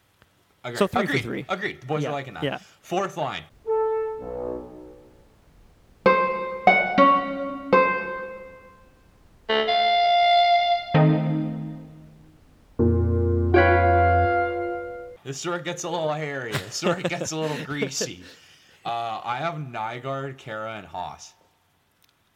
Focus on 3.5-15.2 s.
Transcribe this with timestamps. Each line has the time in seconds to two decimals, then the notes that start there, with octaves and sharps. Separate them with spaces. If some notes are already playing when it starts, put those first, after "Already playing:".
3.67 A4
4.19 B1
6.06 C5
6.67 F#5
6.98 C#4
7.73 C5
9.49 A3
9.68 F5
10.94 D#3 A3 C4 D#4
12.79 F2 A#2
13.54 F4 B4 C#5 F5 G5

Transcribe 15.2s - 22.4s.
This sort of gets a little hairy. This sort of gets a little greasy. Uh, I have Nygaard, Khaira, and Haas.